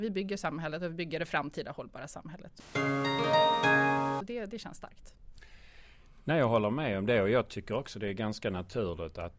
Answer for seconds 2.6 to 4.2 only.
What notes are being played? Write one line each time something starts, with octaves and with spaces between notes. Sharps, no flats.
C#3 F5
A#5
A#3
D#4
A#5
C#3 G#5